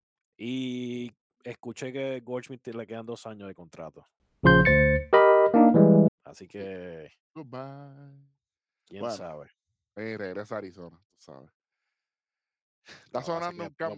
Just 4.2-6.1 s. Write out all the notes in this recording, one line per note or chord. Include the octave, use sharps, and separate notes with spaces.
A#1 C#3 F3 C6 G6
D2 C5 A6 C#7
G4 A#4 D#5 B5
A#3 D4 D#4
E3 G3 G#3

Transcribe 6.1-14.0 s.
Así que, Goodbye. quién Bueno, sabe. Y regresa a Arizona, tú sabes. Está sonando que- un Lo que cambio.